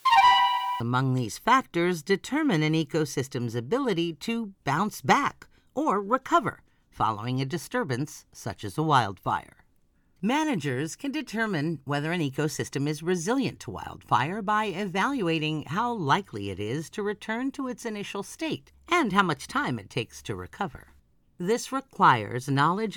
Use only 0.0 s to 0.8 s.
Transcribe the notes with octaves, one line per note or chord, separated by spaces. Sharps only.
C6
A#5
G5
B5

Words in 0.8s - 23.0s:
among these factors determine an ecosystem's ability to bounce back or recover following a disturbance such as a wildfire. Managers can determine whether an ecosystem is resilient to wildfire by evaluating how likely it is to return to its initial state and how much time it takes to recover. This requires knowledge